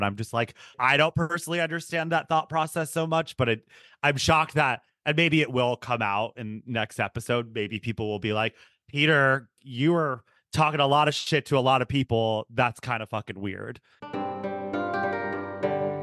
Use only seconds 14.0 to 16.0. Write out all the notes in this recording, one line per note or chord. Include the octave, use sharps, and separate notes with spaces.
D4
G2 C4
G3
G2 F4
G4
G3
A#4
G2
D3 G3